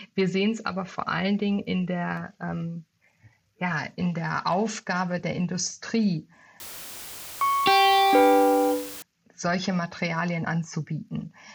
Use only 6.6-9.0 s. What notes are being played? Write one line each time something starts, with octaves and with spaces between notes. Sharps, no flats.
C#6
G4
D4 B4